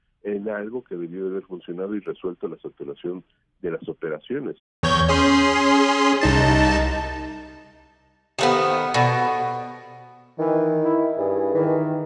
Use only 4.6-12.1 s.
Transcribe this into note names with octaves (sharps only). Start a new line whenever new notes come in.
E2 C#5 G6
C#4 G#4 C6
C2 D#4 A5
D#3 A3 B3 G4 A4 C5
B2 A4 D5 F#5
D#3 E3
E4
G2 G#4
D#3 E3